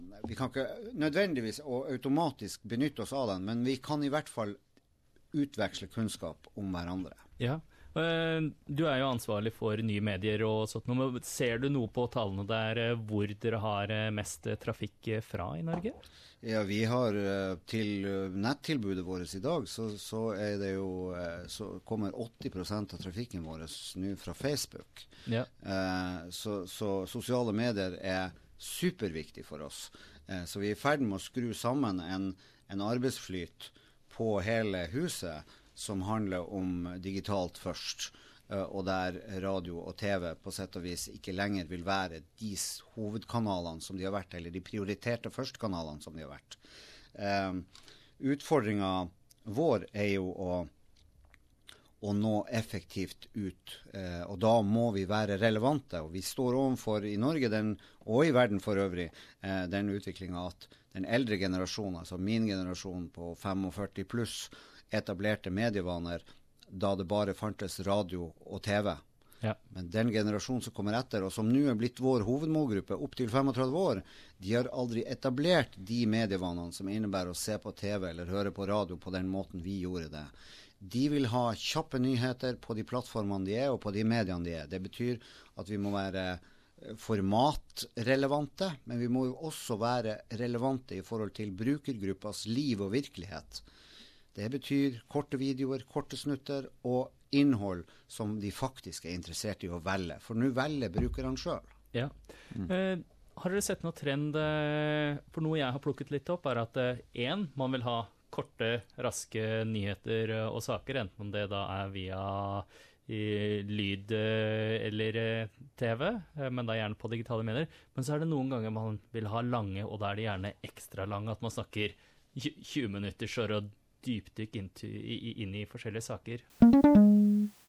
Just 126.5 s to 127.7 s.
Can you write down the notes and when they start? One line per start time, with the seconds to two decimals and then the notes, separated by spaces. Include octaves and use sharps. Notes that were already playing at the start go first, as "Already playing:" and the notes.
126.62 A#3
126.73 C#4
126.84 D4
126.95 G#3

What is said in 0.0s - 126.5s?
Vi kan ikke nødvendigvis og automatisk benytte oss av den, men vi kan i hvert fall utveksle kunnskap om hverandre. Ja, du er jo ansvarlig for nye medier og sånt. Ser du noe på tallene der eh, hvor dere har eh, mest trafikk fra i Norge? Ja, vi har til nettilbudet vårt i dag, så, så, jo, så kommer 80% av trafikken vår nå fra Facebook. Ja. Så, så sosiale medier er superviktig for oss. Eh, så vi er i ferd med å skru sammen en, en arbeidsflyt på hele huset som handler om digitalt først. Uh, og der radio og TV på sett og vis ikke lenger vil være de hovedkanalene som de har vært, eller de prioriterte førstkanalene som de har vært. Uh, Utfordringa vår er jo å å nå effektivt ut. Eh, og da må vi være relevante. Og vi står overfor i Norge den, og i verden for øvrig eh, den utviklinga at den eldre generasjonen, altså min generasjon på 45 pluss, etablerte medievaner da det bare fantes radio og TV. Ja. Men den generasjonen som kommer etter, og som nå er blitt vår hovedmålgruppe, opptil 35 år, de har aldri etablert de medievanene som innebærer å se på TV eller høre på radio på den måten vi gjorde det. De vil ha kjappe nyheter på de plattformene de er, og på de mediene de er. Det betyr at vi må være eh, formatrelevante, men vi må jo også være relevante i forhold til brukergruppas liv og virkelighet. Det betyr korte videoer, korte snutter og innhold som de faktisk er interessert i å velge. For nå velger brukerne sjøl. Ja. Mm. Eh, har dere sett noe trend eh, For noe jeg har plukket litt opp, er at én, eh, man vil ha korte, raske nyheter eh, og saker, enten om det da er via lyd eh, eller TV, men da gjerne på digitale medier. Men så er det noen ganger man vil ha lange, og da er det gjerne ekstra lange. At man snakker 20 minutter for å dypdykke inn, inn, i forskjellige saker.